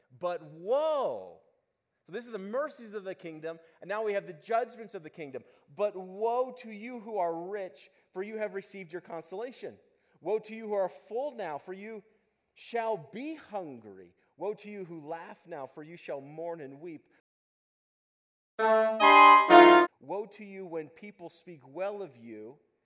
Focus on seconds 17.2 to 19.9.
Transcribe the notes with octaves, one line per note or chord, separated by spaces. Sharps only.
A3
D4 G4 D#5 G#5 B5 C6
E3 F#3 A3 D#4 F4